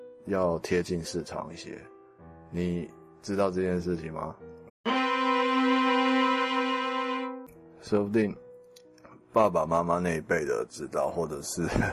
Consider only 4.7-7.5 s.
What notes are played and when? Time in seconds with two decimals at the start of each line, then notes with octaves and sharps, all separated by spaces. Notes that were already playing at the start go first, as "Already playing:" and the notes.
4.90 C4 B4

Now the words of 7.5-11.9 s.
说不定爸爸妈妈那一辈的知道，或者是